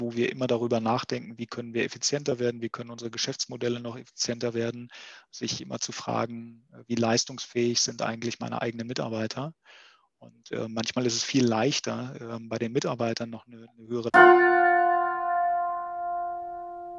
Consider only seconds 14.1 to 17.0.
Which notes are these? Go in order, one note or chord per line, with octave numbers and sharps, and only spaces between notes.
F4 F#5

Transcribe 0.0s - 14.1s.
wo wir immer darüber nachdenken, wie können wir effizienter werden, wie können unsere Geschäftsmodelle noch effizienter werden, sich immer zu fragen, äh, wie leistungsfähig sind eigentlich meine eigenen Mitarbeiter. Und äh, manchmal ist es viel leichter, äh, bei den Mitarbeitern noch eine, eine, höhere